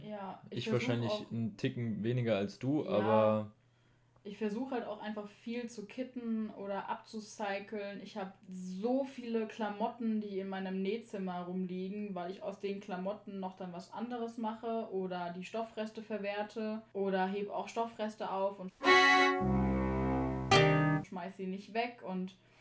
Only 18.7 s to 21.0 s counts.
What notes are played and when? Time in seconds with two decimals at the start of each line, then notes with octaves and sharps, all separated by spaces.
18.86 C#4 F#4 B6
19.41 C2
20.51 D#3 D4 G4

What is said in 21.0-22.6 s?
schmeiß sie nicht weg und